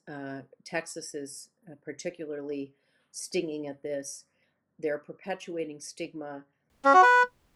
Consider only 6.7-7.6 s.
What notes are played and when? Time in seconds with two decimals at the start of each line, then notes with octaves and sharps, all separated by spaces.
6.85 C#4
6.94 F#4
7.02 B4